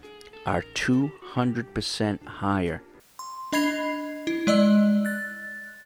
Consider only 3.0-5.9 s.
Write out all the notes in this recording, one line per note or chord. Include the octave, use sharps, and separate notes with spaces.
C6
D4 D#5 B5 G#6 C7 F7
E4
G#3 D5 D#5 E6
F#6 A6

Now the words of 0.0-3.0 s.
are 200% higher